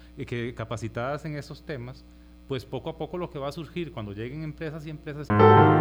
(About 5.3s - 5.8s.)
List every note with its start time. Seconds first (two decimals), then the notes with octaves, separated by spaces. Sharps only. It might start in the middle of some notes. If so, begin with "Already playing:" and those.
Already playing: G#2
5.39 F#3 G4 A4
5.57 D#3 F4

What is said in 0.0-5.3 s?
y que capacitadas en esos temas, pues poco a poco lo que va a surgir cuando lleguen empresas y empresas es